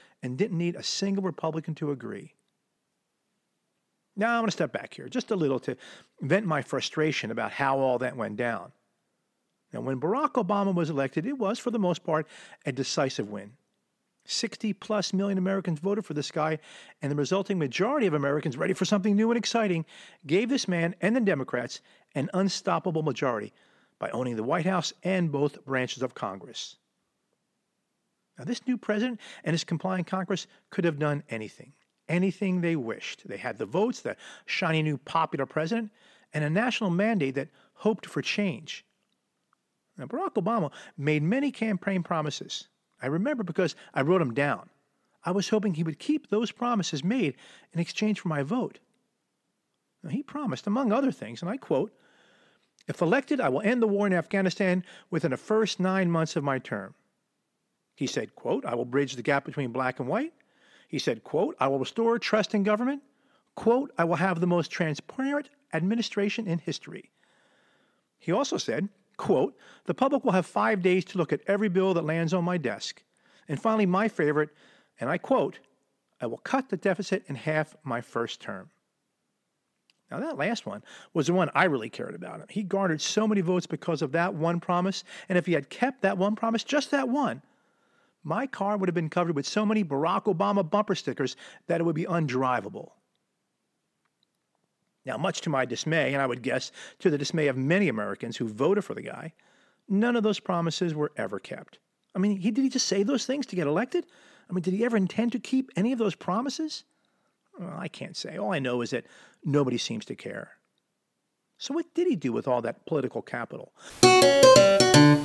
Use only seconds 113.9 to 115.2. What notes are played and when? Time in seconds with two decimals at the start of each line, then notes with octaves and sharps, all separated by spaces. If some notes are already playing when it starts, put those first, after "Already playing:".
114.03 F#4
114.22 C#4
114.43 C5
114.56 G3
114.80 F#4
114.94 D3